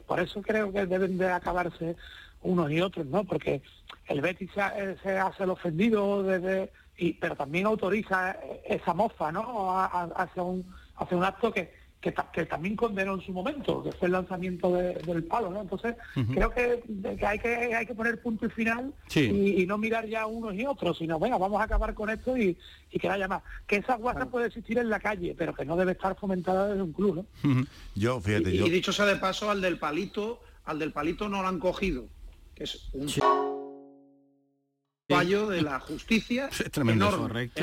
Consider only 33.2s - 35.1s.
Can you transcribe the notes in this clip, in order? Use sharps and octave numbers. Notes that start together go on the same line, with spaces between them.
C#3 F#4 B5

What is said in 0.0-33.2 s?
por eso creo que deben de acabarse unos y otros, ¿no? Porque el Betis se, eh, se hace el ofendido desde y pero también autoriza eh, esa mofa, ¿no? A- a- hacia un hacia un acto que, que, ta- que también condenó en su momento, que fue el lanzamiento de- del palo, ¿no? Entonces creo que, hay que hay que poner punto y final Sí. y, y no mirar ya unos y otros, sino venga, vamos a acabar con esto y, y que no haya más. Que esa guasa puede existir en la calle, pero que no debe estar fomentada desde un club, ¿no? Yo, fíjate, Y, yo... y dicho sea de paso, al del palito, al del palito no lo han cogido, que es un Sí.